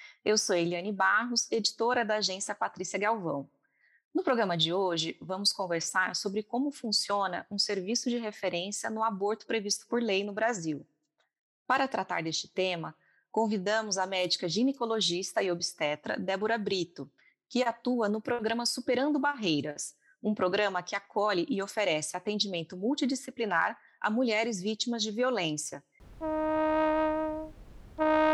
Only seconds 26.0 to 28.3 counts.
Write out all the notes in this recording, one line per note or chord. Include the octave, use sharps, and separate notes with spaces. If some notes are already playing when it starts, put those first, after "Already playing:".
D#4
D#4